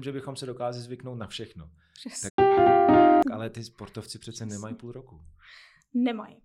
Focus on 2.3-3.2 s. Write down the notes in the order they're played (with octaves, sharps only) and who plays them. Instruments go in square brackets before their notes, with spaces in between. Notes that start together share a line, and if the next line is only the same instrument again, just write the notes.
[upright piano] G4
F4
G4
D#4
F4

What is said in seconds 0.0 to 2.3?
že bychom se dokázali zvyknout na všechno. Přesně.